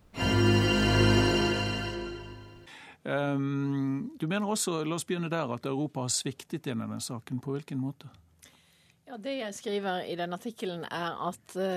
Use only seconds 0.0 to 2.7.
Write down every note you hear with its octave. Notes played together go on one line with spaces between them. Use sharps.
G#1 C3 F4 B5 F6 G6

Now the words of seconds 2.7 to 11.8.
Du mener også, la oss begynne der, at Europa har sviktet gjennom denne saken. På hvilken måte? Ja, Det jeg skriver i den artikkelen, er at